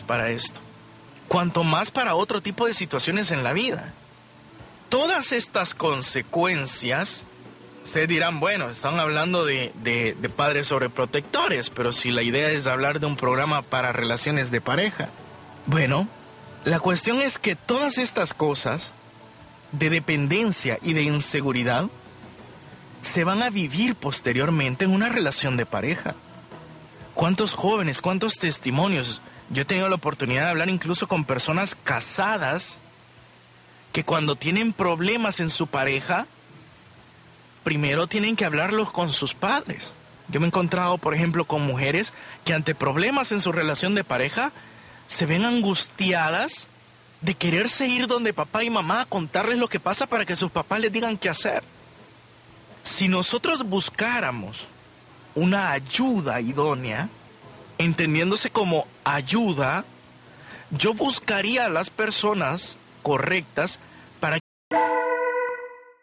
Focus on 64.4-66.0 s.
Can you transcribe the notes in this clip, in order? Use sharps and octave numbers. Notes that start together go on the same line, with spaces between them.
D#4 B4 E5 A5